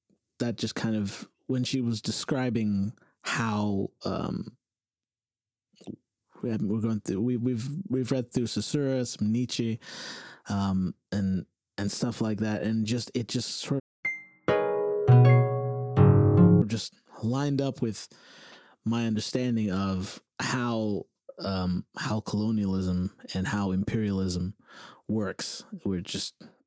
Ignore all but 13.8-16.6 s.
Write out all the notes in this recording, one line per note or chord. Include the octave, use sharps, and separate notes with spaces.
C7
G#4 A#4 B4 C#5 D#5
B2 B3
C#5 C7
F#1 G#2
F3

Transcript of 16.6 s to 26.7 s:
of just lined up with my understanding of how um, how colonialism and how imperialism works. We're just